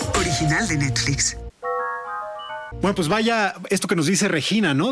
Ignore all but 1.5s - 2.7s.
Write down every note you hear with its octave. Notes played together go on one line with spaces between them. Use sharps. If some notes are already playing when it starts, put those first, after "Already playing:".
B4 F5 G5 C#6 E6 A#6
A#5 C#6 D#6 F6 G#6
G#5 C6 D#6 G6
D#5
D6 F#7
D#5 A5 F#6 C#7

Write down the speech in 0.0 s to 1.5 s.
original de Netflix.